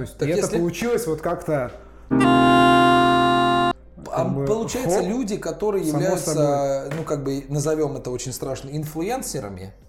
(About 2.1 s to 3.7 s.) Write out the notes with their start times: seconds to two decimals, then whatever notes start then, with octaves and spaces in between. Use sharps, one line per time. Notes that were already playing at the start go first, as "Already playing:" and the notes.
Already playing: D2 C3 D#3
2.20 G4
2.25 F4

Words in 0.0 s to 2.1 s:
То есть Так и это если- получилось вот как-то